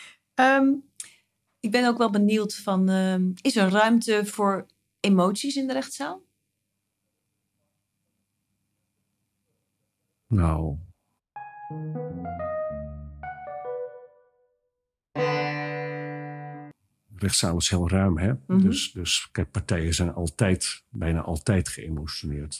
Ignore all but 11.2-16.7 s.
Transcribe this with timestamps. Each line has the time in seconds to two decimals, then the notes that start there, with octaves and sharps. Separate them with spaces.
11.36 G#5
11.70 D#3
11.95 B3
12.10 F2
12.25 F5
12.39 D#5
12.70 D2
13.23 F#5
13.47 D5
13.65 B4
15.15 D3 B3